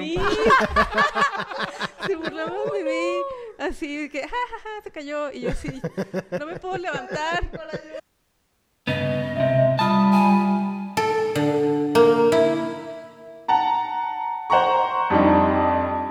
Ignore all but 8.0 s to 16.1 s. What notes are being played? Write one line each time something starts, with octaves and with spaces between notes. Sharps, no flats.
G2 C#3 B3 D#5
C#2 C3 E5
G3 F4 A5 B5 D#6
G#5
A4
D3
A#3
E4
F#5 A5 A#5
C5 F#5 A#5 C#6
F2 G3 D4 D#4